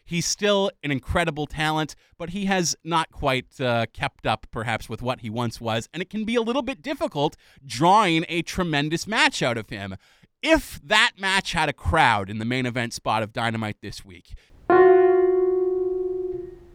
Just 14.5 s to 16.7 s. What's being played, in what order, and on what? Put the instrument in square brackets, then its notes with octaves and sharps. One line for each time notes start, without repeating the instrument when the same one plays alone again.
[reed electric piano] F4 F#4